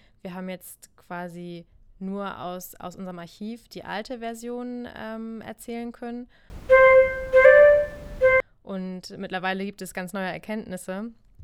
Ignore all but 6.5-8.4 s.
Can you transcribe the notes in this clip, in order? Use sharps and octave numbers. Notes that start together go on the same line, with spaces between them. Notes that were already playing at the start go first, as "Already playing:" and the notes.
C5
C5
D5
C5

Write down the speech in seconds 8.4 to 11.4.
Und mittlerweile gibt es ganz neue Erkenntnisse.